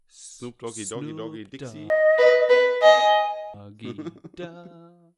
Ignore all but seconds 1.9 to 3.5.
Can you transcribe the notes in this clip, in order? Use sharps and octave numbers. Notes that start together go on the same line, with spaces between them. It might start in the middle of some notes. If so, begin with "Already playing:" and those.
Already playing: D#5
B4
B4
D#5 G#5